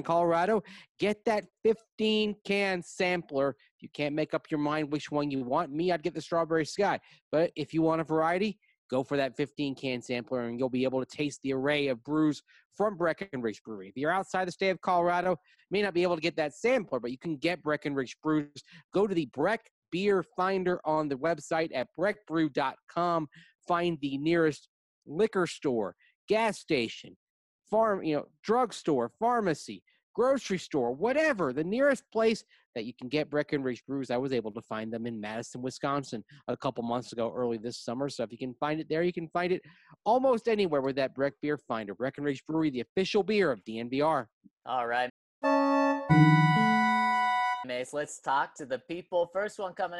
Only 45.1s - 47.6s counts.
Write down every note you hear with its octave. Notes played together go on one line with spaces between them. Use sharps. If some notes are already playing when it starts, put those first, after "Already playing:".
C#4 D#5 A5
D3 D#3 F3 F#5 B5
A3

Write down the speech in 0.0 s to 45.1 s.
Colorado. Get that 15 can sampler. If you can't make up your mind which one you want, me, I'd get the strawberry sky. But if you want a variety, go for that 15 can sampler and you'll be able to taste the array of brews from Breckenridge Brewery. If you're outside the state of Colorado, may not be able to get that sampler, but you can get Breckenridge brews. Go to the Breck Beer Finder on the website at breckbrew.com. Find the nearest liquor store, gas station, farm, you know, drugstore, pharmacy, grocery store, whatever, the nearest place that you can get Breckenridge brews. I was able to find them in Madison, Wisconsin a couple months ago, early this summer. So if you can find it there, you can find it almost anywhere with that Breck Beer Finder. Breckenridge Brewery, the official beer of DNVR. All right,